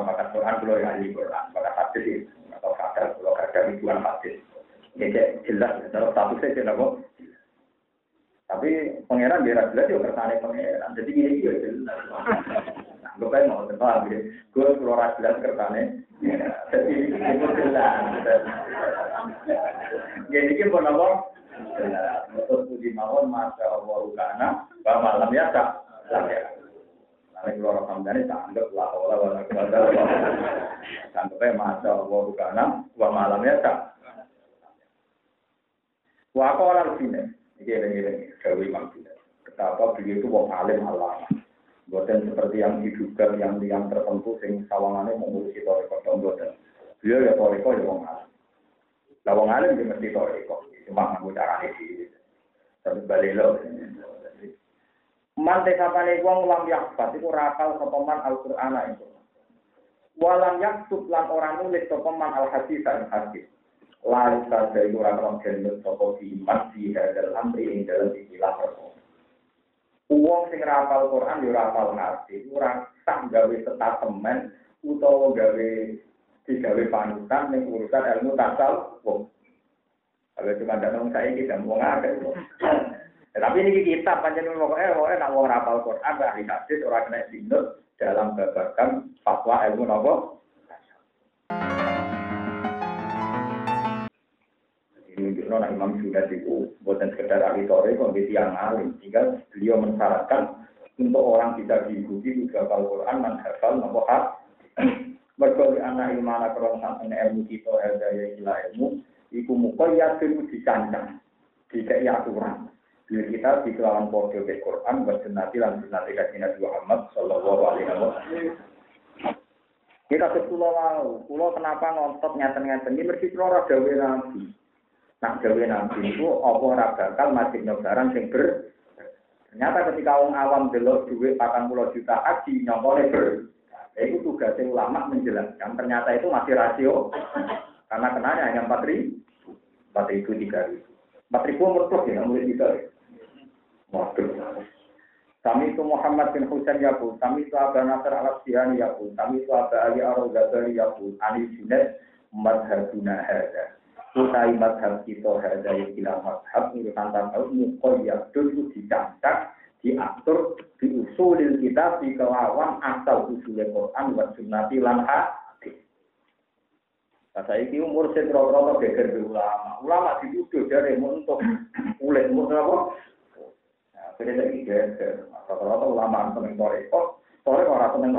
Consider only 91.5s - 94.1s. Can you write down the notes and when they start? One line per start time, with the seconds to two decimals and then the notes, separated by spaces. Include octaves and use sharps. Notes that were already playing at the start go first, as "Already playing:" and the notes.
Already playing: F3 G#3 F5
91.61 F#2
91.70 C#5
91.78 F#2 D5
91.87 F5
91.95 G#2
92.12 G#3
92.30 G#2
92.47 G#3
92.64 G#3 F#5
92.81 F3 G#5
92.98 A2 A5
93.10 A5
93.15 A2
93.21 B5
93.33 B2
93.50 A3
93.67 B2 A5
93.85 A3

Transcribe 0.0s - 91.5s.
bakat Quran pulau yang ahli Quran, bakat hadis atau kadar pulau kadar ribuan hadis. Ya jelas, kalau satu sih jelas kok. Tapi pangeran dia jelas juga kersane pangeran. Jadi gini dia jelas. Nah, gue pengen mau tebak gitu. Gue keluar jelas kersane. Jadi itu jelas. Jadi kita pun? Betul puji mawon masya Allah kana. Bahwa malam ya tak. Ya. Nanti keluar sampai tak anggap lah. Wala wala kuasa. Anggapnya masya Allah kana. Bahwa malam ya tak. Wa qala al-sine. Ini ini Dewi Imam Betapa beliau itu wong alim alama. Bukan seperti yang diduga yang yang tertentu sing sawangannya mengurusi toriko buatan. Beliau ya toriko ya wong alim. Lah wong alim dia mesti toriko. Cuma ngaku caranya di tapi balik lo. Man tekapane wong lam yakbat itu rakal sopaman Al-Qur'an itu. Walam yaktub lan orang nulis sopaman al-hadis dan hadis. lalu saja itu orang-orang jenis sopo iman di hadal amri yang dalam istilah perkara. Uang sing rapal Quran yo rapal ngerti, ora tak gawe statemen utawa gawe digawe panutan ning urusan ilmu tasal wong. Kalau cuma ada nong saya kita mau ngake. Tapi ini kita panjang pokoknya pokoknya nak wong rapal Quran ahli hadis orang kena sinut dalam babakan fatwa ilmu nopo